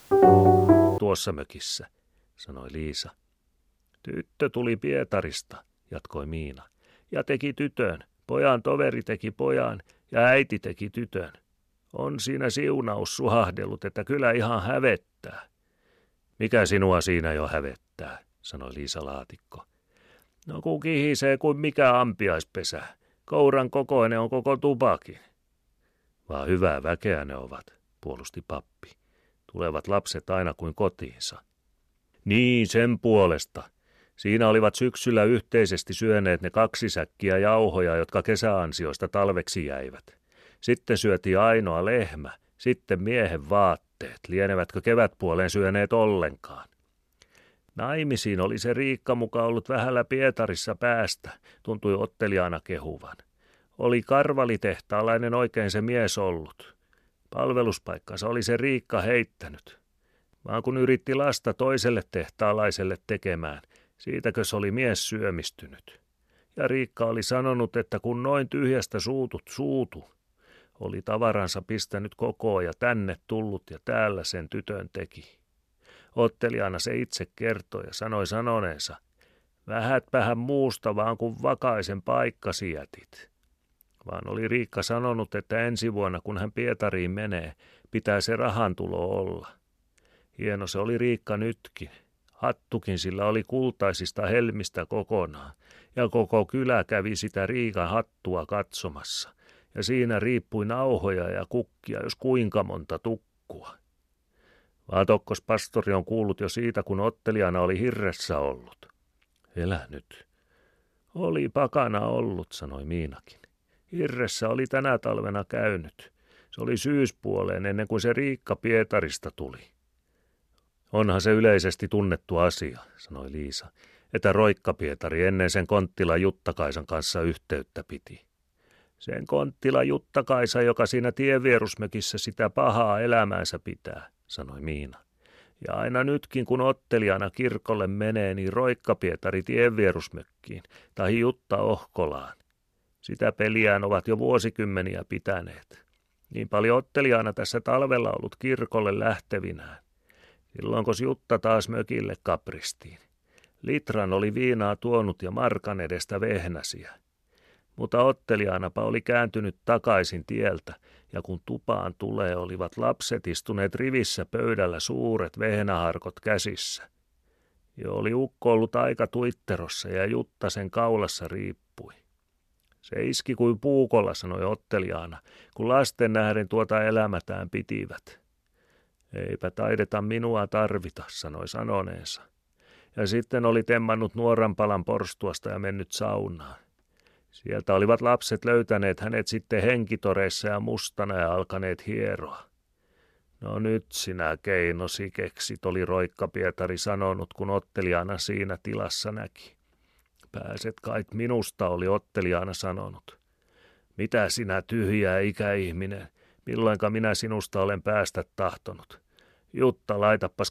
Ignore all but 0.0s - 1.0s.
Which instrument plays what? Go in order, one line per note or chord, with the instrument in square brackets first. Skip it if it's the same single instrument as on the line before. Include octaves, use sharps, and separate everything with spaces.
[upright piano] G4
G2 F#3 F#4
F#4
E4